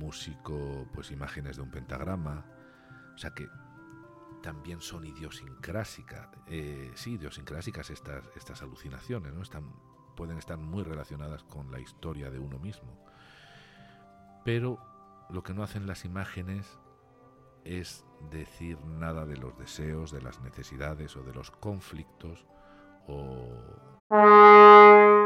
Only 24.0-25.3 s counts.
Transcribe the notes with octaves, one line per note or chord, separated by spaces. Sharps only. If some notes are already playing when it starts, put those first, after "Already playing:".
G#3